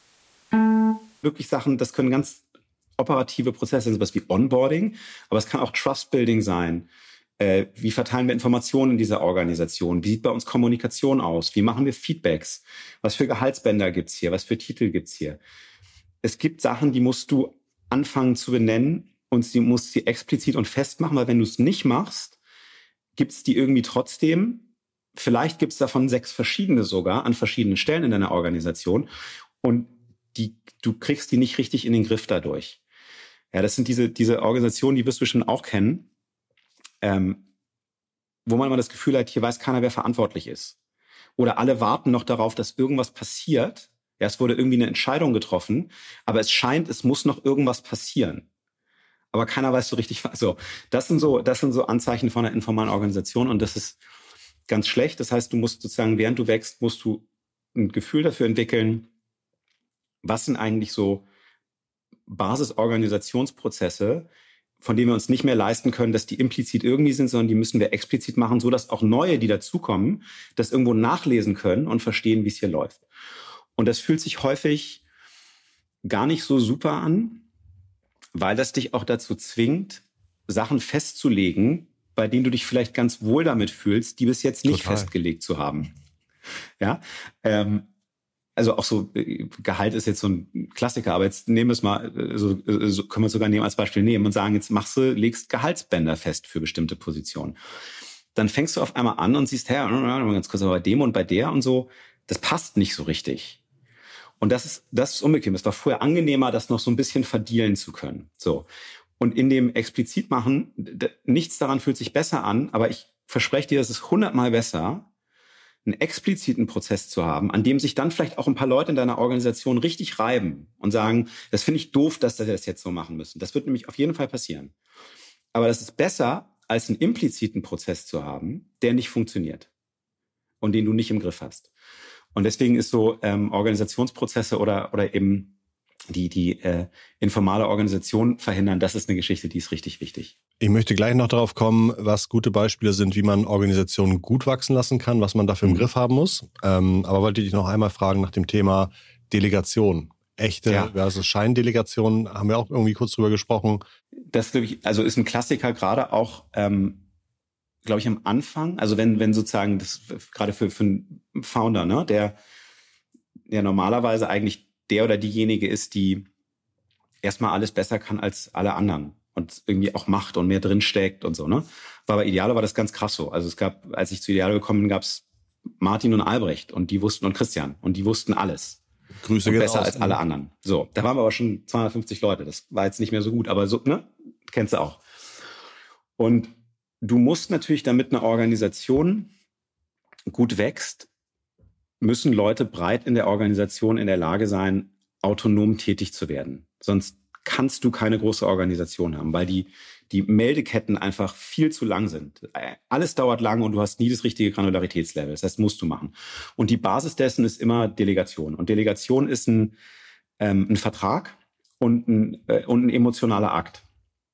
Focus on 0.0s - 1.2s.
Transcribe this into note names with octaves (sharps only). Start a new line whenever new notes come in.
A3